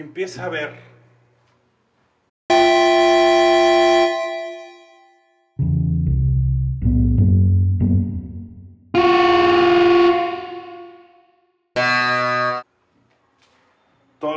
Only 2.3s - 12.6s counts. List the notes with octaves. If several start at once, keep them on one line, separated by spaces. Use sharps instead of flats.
F4 E5 G5
E2 C#3
C2
B1 E2 A2 B3
F#2 A#3
D#1 F#2 A#3 B3
F4 F#4
B2